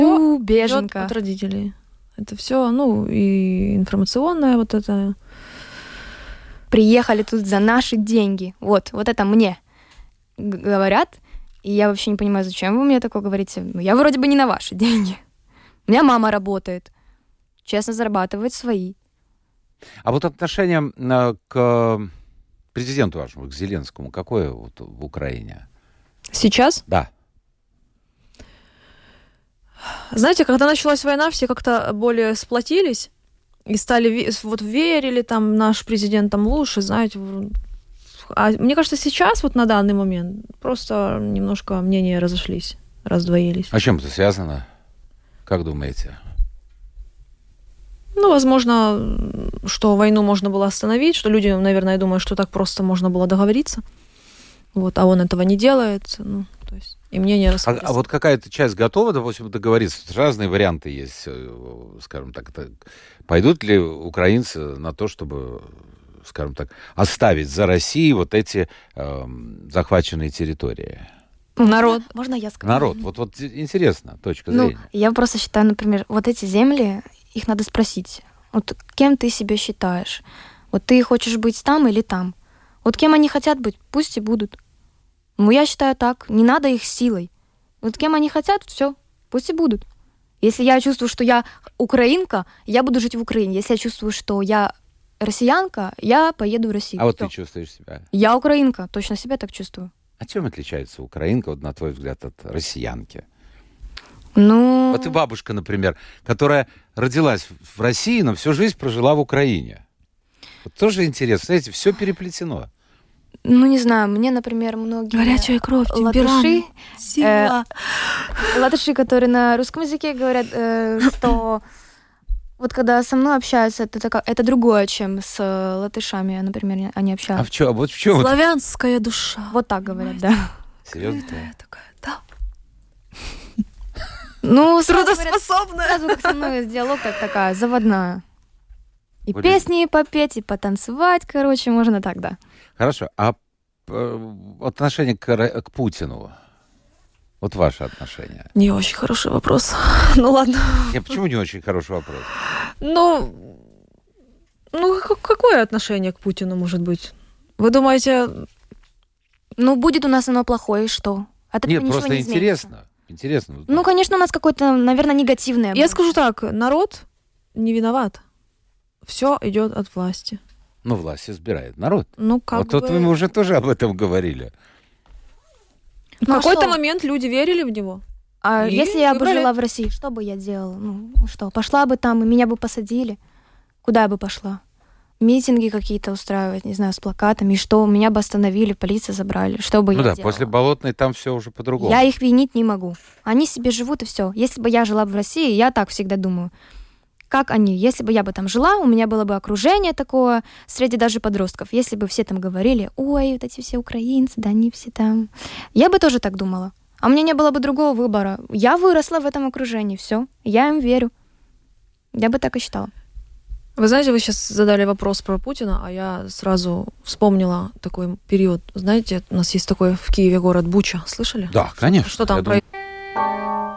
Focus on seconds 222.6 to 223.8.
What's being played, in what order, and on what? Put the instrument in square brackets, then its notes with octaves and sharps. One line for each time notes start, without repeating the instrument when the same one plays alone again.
[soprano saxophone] G4
[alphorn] G#3 [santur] D5 G5 [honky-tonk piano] A5 C#6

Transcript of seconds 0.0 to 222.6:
у, Идёт беженка. от родителей. Это все, ну, и информационное вот это. Приехали тут за наши деньги. Вот, вот это мне говорят. И я вообще не понимаю, зачем вы мне такое говорите. Ну, я вроде бы не на ваши деньги. У меня мама работает. Честно зарабатывает свои. А вот отношение э, к президенту вашему, к Зеленскому, какое вот в Украине? Сейчас, Да. знаете, когда началась война, все как-то более сплотились и стали, вот верили, там, наш президент там лучше, знаете. А мне кажется, сейчас, вот на данный момент, просто немножко мнения разошлись, раздвоились. А чем это связано? Как думаете? Ну, возможно, что войну можно было остановить, что люди, наверное, думают, что так просто можно было договориться. Вот, а он этого не делает. Ну, то есть, и мнение А, расходятся. а вот какая-то часть готова, допустим, договориться? Разные варианты есть, э, скажем так. это- Пойдут ли украинцы на то, чтобы, скажем так, оставить за Россией вот эти эм, захваченные территории? Народ. Можно я скажу? Народ, вот, вот интересно, точка Ну, зрения. я просто считаю, например, вот эти земли, их надо спросить. Вот кем ты себя считаешь? Вот ты хочешь быть там или там? Вот кем они хотят быть, пусть и будут. Ну, я считаю так, не надо их силой. Вот кем они хотят, все, пусть и будут. Если я чувствую, что я украинка, я буду жить в Украине. Если я чувствую, что я россиянка, я поеду в Россию. А вот Всё. ты чувствуешь себя? Я украинка, точно себя так чувствую. А чем отличается украинка, вот на твой взгляд, от россиянки? Ну, Вот и бабушка, например, которая родилась в России, но всю жизнь прожила в Украине. Вот тоже интересно, знаете, все переплетено. ну не знаю, мне, например, многие... Горячая кровь, латыши, сила. латыши, которые на русском языке говорят, э, что вот когда со мной общаются, это, така- это другое, чем с э, латышами, например, они А общаются. в чем? А вот в чем? Славянская душа. Вот так говорят, да. Серьезно? Такая, такая, да. Ну, Трудоспособная. сразу как со мной диалог так такая, заводная. И Вот песни попеть, и потанцевать, короче, можно так, да. Хорошо. А э, отношение к, к Путину? Вот ваше отношение. Не очень хороший вопрос. Ну ладно. Я почему не очень хороший вопрос? Ну, ну как- какое отношение к Путину может быть? Вы думаете, Ну, будет у нас оно плохое, и что? От этого Нет, ничего просто не изменится. интересно. Интересно. Ну, конечно, у нас какое-то, наверное, негативное. я было. скажу так, народ не виноват. Все идет от власти. Ну, власть избирает народ. Ну, как вот тут бы... мы уже тоже об этом говорили. В Ну, а какой-то что? момент люди верили в него. А И если я бы жила в России, что бы я делала? Ну, что, пошла бы там, и меня бы посадили? Куда я бы пошла? Митинги какие-то устраивать, не знаю, с плакатами, и что, меня бы остановили, полиция забрали, что бы ну я да, делала? после Болотной там все уже по-другому. Я их винить не могу. Они себе живут, и все. Если бы я жила в России, я так всегда думаю, как они, если бы я бы там жила, у меня было бы окружение такое, среди даже подростков, если бы все там говорили, ой, вот эти все украинцы, да они все там. Я бы тоже так думала. А у меня не было бы другого выбора. Я выросла в этом окружении, все. Я им верю. Я бы так и считала. Вы знаете, вы сейчас задали вопрос про Путина, а я сразу вспомнила такой период. Знаете, у нас есть такой в Киеве город Буча. Слышали? Да, конечно. Что там Я думаю,